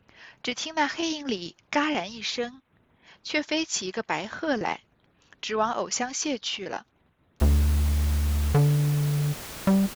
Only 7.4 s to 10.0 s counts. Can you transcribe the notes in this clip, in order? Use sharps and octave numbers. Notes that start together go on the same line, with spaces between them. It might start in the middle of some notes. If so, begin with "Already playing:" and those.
D2
D3
G3